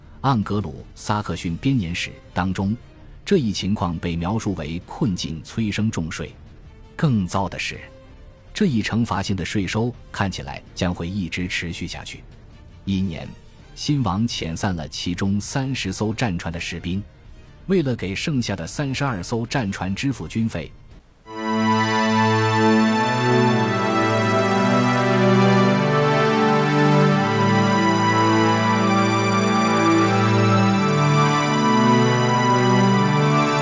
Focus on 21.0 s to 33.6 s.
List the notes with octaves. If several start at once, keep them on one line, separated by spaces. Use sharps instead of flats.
A2 A3 B5
A5
A2 A3 A5
B2 A3
A2 G3 E5
B2 G3
B2 G3 D5
D3 A3 A4
G4
D3 G3 A4
A4
A2 G3 B5
B5
A2 E3 A3
A2 G3 D6
A2 E3 G3
A2 G3 E6
D3 A3 D6
B5
B2 A3 B5
B2 G3
D3 A3 D6
E6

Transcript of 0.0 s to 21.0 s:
《盎格鲁撒克逊编年史》当中，这一情况被描述为困境催生重税。更糟的是，这一惩罚性的税收看起来将会一直持续下去。一年，新王遣散了其中三十艘战船的士兵，为了给剩下的三十二艘战船支付军费，